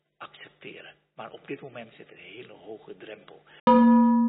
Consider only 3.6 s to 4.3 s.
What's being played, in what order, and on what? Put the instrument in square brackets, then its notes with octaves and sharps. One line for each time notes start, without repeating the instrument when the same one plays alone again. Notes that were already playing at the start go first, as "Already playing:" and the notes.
[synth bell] A#3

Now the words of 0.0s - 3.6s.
accepteren. Maar op dit moment zit een hele hoge drempel.